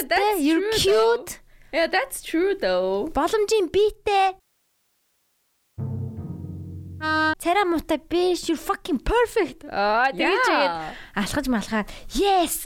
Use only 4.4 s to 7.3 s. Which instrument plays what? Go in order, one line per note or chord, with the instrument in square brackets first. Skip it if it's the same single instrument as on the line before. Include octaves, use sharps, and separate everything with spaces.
[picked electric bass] G2 C3 A3
F#1 F2 D#3
[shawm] D#4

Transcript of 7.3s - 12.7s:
царай муутай биш, you're fucking perfect. Аа тэгэж Yeah. алхаж малхаад yes